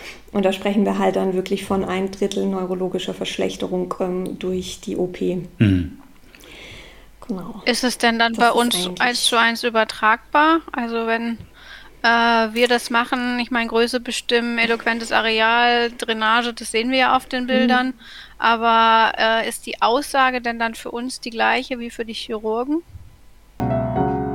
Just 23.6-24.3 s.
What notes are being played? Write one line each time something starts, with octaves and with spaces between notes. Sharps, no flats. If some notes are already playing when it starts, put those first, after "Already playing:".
Already playing: C#2 B2 F#3 F#5
E5
C#2 C#3 F#3 F#5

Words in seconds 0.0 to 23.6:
Und da sprechen wir halt dann wirklich von ein Drittel neurologischer Verschlechterung ähm, durch die OP. Mhm. Genau. Ist es denn dann das bei uns eins zu eins übertragbar? Also wenn äh, wir das machen, ich meine Größe bestimmen, eloquentes Areal, Drainage, das sehen wir ja auf den Bildern. Mhm. Aber äh, ist die Aussage denn dann für uns die gleiche wie für die Chirurgen?